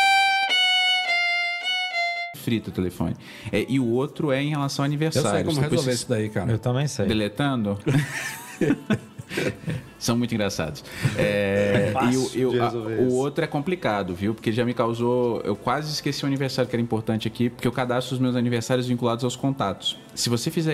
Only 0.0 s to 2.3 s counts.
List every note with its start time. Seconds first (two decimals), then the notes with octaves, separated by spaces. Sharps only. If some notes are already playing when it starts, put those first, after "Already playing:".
Already playing: G5
0.49 F#5
1.07 F5
1.63 F#5
1.93 F5